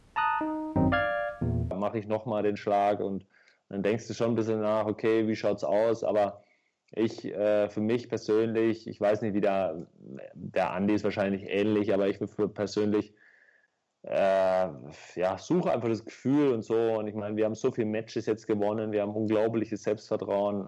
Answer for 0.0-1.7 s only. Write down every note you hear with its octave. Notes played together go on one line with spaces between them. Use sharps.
A5 A#5 D#6 F#6
D#4
G#1 F#2 F#3 C4 D#4
D5 F5 F6 G#6
E2 A#2